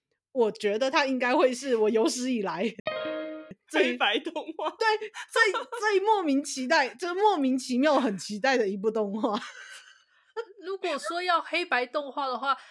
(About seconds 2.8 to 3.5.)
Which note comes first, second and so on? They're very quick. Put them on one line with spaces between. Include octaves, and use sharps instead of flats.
D#5 C5 A#4 C#5 D#4